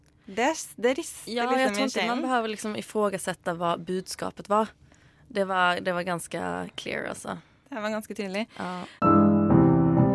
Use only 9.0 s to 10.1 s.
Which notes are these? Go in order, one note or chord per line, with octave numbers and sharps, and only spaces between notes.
G2 E3 G#3 E6
E2 C3 E3
C3 G3